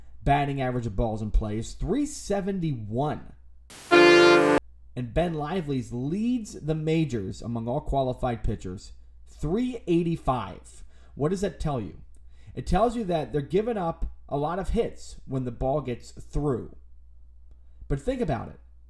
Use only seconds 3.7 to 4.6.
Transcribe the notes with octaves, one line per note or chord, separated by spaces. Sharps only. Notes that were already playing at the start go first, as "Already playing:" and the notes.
G2 D3 F3 F4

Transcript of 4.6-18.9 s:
And Ben Lively's leads the majors among all qualified pitchers, 385. What does that tell you? It tells you that they're giving up a lot of hits when the ball gets through. But think about it.